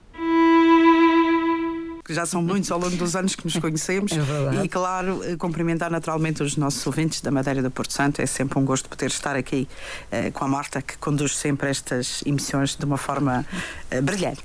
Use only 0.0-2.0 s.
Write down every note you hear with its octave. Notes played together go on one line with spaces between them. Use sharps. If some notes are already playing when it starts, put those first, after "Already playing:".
E4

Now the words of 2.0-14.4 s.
que já são muitos ao longo dos anos que nos conhecemos. É e, claro, eh, cumprimentar naturalmente os nossos ouvintes da Madeira do Porto Santo. É sempre um gosto poder estar aqui uh, com a Marta, que conduz sempre estas emissões de uma forma uh, brilhante.